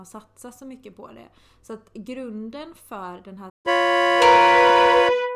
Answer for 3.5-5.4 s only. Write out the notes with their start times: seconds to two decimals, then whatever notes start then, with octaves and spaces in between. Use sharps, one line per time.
3.67 F4 C#5 B5
4.22 A#4 B4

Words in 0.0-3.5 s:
har satsat så mycket på det. Så att grunden för den här